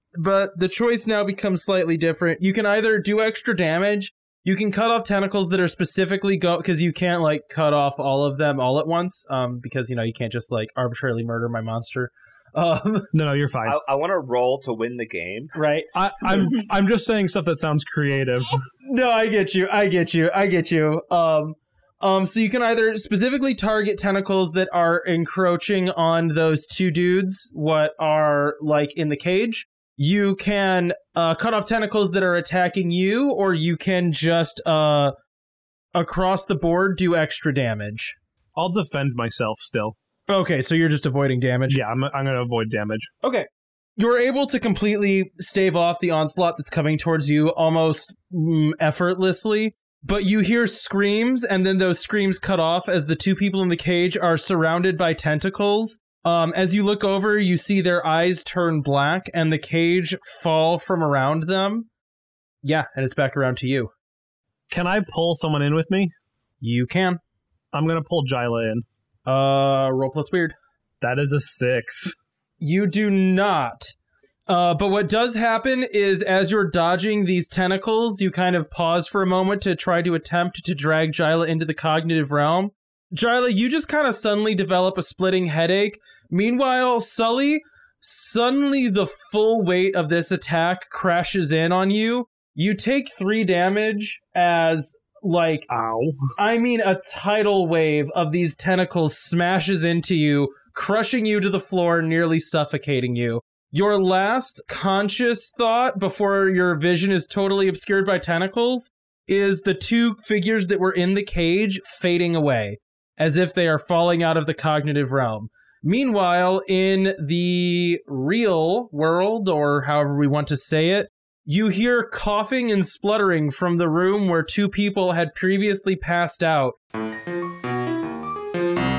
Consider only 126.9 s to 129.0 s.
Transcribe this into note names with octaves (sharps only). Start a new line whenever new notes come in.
A2
A#6
F3
C#6
B2
E4
D#2
D6
G#4
F3
C2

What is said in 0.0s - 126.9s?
But the choice now becomes slightly different. You can either do extra damage, you can cut off tentacles that are specifically go because you can't like cut off all of them all at once, um, because you know you can't just like arbitrarily murder my monster. Um, No, no, you're fine. I, I want to roll to win the game. right? I, I'm I'm just saying stuff that sounds creative. No, I get you. I get you. I get you. Um, um, so you can either specifically target tentacles that are encroaching on those two dudes, what are like in the cage. You can uh, cut off tentacles that are attacking you, or you can just uh, across the board do extra damage. I'll defend myself still. Okay, so you're just avoiding damage. Yeah, I'm I'm gonna avoid damage. Okay. You're able to completely stave off the onslaught that's coming towards you almost mm, effortlessly, but you hear screams, and then those screams cut off as the two people in the cage are surrounded by tentacles. Um, as you look over, you see their eyes turn black and the cage fall from around them. Yeah, and it's back around to you. Can I pull someone in with me? You can. I'm gonna pull Jyla in. Uh, roll plus weird. That is a six. You do not. Uh, but what does happen is as you're dodging these tentacles, you kind of pause for a moment to try to attempt to drag Jyla into the cognitive realm. Jyla, you just kind of suddenly develop a splitting headache. Meanwhile, Sully, suddenly the full weight of this attack crashes in on you. You take three damage as, like, Ow. I mean, a tidal wave of these tentacles smashes into you, crushing you to the floor, nearly suffocating you. Your last conscious thought before your vision is totally obscured by tentacles is the two figures that were in the cage fading away, as if they are falling out of the cognitive realm. Meanwhile, in the real world, or however we want to say it, you hear coughing and spluttering from the room where two people had previously passed out,